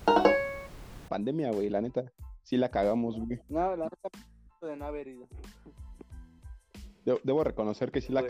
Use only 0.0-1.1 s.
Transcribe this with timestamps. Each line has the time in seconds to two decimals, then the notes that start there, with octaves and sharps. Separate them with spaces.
0.08 A#4
0.16 F#4
0.25 C#5